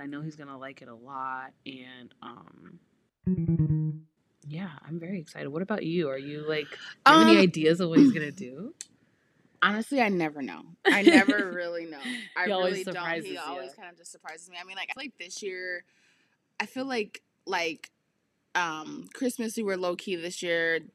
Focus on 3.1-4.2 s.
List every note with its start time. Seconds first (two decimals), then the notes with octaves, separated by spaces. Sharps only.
3.27 F#3
3.37 E3
3.48 E3
3.59 D#3
3.70 D#3